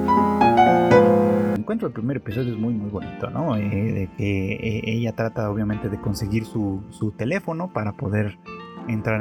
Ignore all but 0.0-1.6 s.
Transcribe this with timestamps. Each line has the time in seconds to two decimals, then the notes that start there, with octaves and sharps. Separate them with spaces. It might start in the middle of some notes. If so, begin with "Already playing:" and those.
Already playing: F2 G#3
0.08 B5
0.17 G#3
0.41 A#2 G#5
0.57 F#5
0.66 F3
0.91 G#2 B4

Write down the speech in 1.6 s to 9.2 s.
encuentro del primer episodio es muy muy bonito, ¿no? Eh, de que eh, ella trata obviamente de conseguir su, su, teléfono para poder entrar